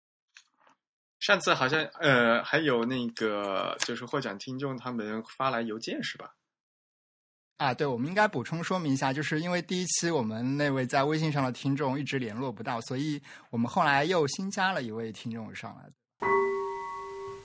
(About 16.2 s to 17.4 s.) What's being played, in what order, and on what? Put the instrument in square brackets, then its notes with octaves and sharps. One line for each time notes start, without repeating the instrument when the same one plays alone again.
[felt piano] G4 A#5 C#6 B6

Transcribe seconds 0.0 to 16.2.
上次好像呃还有那个就是获奖听众他们发来邮件是吧？啊，对，我们应该补充说明一下，就是因为第一期我们那位在微信上的听众一直联络不到，所以我们后来又新加了一位听众上来。